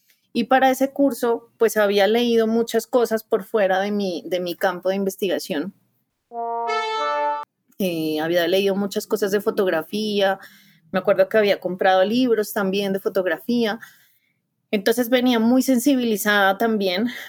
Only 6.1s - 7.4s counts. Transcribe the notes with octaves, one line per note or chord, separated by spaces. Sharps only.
A#3
A4
D4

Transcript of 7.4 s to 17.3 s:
Eh, había leído muchas cosas de fotografía, me acuerdo que había comprado libros también de fotografía. Entonces venía muy sensibilizada también